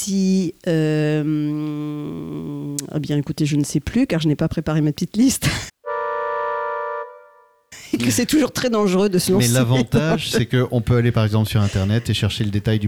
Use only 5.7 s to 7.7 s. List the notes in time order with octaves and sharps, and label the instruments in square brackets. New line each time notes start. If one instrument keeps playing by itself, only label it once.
[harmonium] A#4 B4 D5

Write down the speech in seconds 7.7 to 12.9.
et que c'est toujours très dangereux de se lancer. Mais l'avantage, c'est qu'on peut aller par exemple sur Internet et chercher le détail du